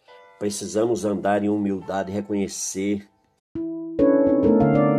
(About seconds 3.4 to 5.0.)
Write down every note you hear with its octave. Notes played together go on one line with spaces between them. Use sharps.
E4
C#4 D4 E4 A4 B4 C#5
C4 D#4
A3 B3 D#4 A4 A#4
D3 F5
D4 D5